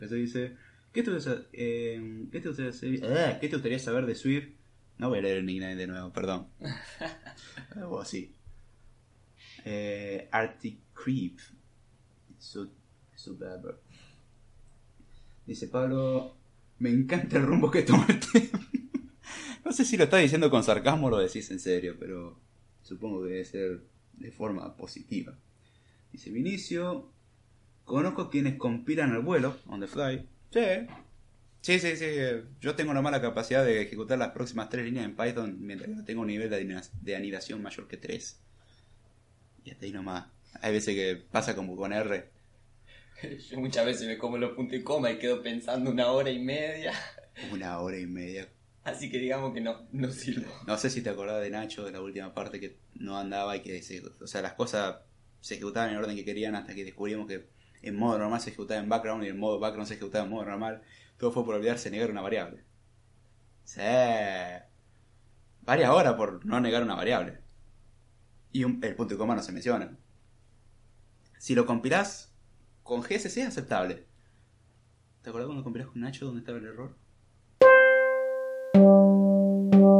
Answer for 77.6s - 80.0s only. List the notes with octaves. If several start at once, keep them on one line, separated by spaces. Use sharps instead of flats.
C5
G3
G3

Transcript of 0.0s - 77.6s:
Eso dice, ¿qué te, gustaría- eh, ¿qué, te gustaría saber, ah, ¿qué te gustaría saber de Swift? No voy a leer el nickname de nuevo, perdón. Algo así. Eh, Arctic Creep. Su, su Dice Pablo, me encanta el rumbo que toma el tema. no sé si lo está diciendo con sarcasmo o lo decís en serio, pero supongo que debe ser de forma positiva. Dice Vinicio, conozco quienes compilan al vuelo, on the fly. Sí. Sí, sí, sí. eh, Yo tengo una mala capacidad de ejecutar las próximas tres líneas en Python mientras que no tengo un nivel de anidación mayor que 3. Y hasta ahí nomás. Hay veces que pasa como con R. Yo muchas veces me como los puntos y coma y quedo pensando una hora y media. Una hora y media Así que digamos que no, no sirvo. No sé si te acordás de Nacho, de la última parte que no andaba y que se, o sea, las cosas se ejecutaban en el orden que querían hasta que descubrimos que en modo normal se ejecutaba en background y en modo background se ejecutaba en modo normal. Todo fue por olvidarse de negar una variable. Sí. Varias horas por no negar una variable. Y un- el punto y coma no se menciona. Si lo compilás con GSC es aceptable. ¿Te acordás cuando compilás con Nacho dónde estaba el error?